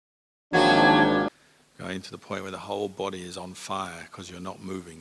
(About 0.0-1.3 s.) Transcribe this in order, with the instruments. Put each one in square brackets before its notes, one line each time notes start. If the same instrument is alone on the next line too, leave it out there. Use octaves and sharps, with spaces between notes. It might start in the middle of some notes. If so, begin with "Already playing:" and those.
[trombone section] G#1 D4 [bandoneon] D#3 F3 A#3 [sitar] F#3 F#4 [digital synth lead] G#6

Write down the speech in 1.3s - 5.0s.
going to the point where the whole body is on fire because you're not moving.